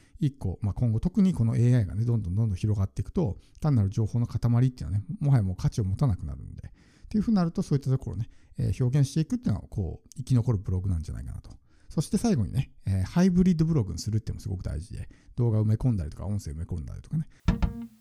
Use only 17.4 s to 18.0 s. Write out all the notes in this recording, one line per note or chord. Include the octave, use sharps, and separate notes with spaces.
A#3
A#3